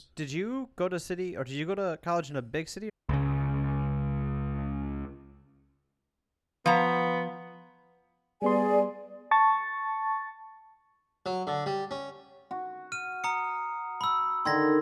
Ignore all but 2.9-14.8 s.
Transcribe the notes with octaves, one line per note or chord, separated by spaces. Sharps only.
C#2 C#3
F3 B3 A#5
G3 B3 G#4 D5 G#5 C6
A5 C#6 A6
F#3
D3
G3
C#4
F#4
F6 D#7
A#5 D#6 C#7
B5 E6
D3 D#3 C6 G#6 A#6